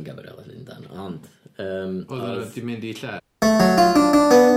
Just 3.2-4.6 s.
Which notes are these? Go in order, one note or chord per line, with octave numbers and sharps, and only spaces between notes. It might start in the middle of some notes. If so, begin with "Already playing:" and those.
A3
F#3
F4
D4
D4
B3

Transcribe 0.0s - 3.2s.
Gabarela Llundain, ond... Um, oedd... Nhw wedi mynd i lle?